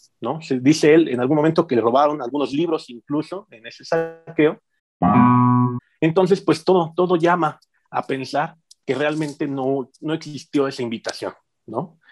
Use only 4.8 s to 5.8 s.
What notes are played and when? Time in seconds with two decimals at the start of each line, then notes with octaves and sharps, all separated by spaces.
5.02 F2
5.08 G#2
5.14 B2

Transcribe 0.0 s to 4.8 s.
¿no? Se dice él en algún momento que le robaron algunos libros incluso en ese saqueo.